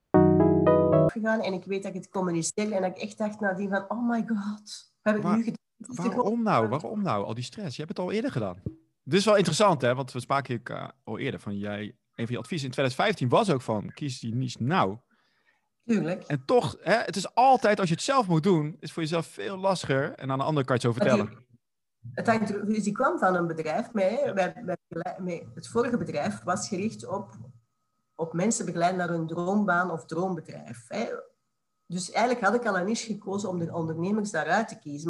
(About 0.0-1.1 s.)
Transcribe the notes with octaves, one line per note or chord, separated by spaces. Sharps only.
F#2 D#3 F#3 D#4 F#4
E4 G#4
B4 D#5
D#3 C#5 E5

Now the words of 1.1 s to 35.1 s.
gegaan. En ik weet dat ik het communiceerde en dat ik echt dacht nadien van, oh my god, wat heb ik nu gedaan? Waarom nou? Waarom nou? Al die stress. Je hebt het al eerder gedaan. Dit is wel interessant, hè? Want we spraken ik uh, al eerder van jij. Een van je adviezen in 2015 was ook van kies die niche nou. Tuurlijk. En toch, hè, het is altijd als je het zelf moet doen, is voor jezelf veel lastiger. En aan de andere kant zo vertellen. Het hangt, dus die kwam van een bedrijf. Mee, mee, het vorige bedrijf was gericht op op mensen begeleiden naar hun droombaan of droombedrijf. Hè. Dus eigenlijk had ik al een niche gekozen om de ondernemers daaruit te kiezen.